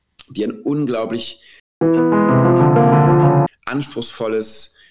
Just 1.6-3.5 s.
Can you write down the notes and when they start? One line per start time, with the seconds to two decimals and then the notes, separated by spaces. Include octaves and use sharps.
1.81 E3
1.97 B3
2.12 G#3
2.29 C3
2.44 F3
2.60 D3
2.76 A#3
2.92 D3
3.07 F3
3.23 C#3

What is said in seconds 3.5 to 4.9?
anspruchsvolles,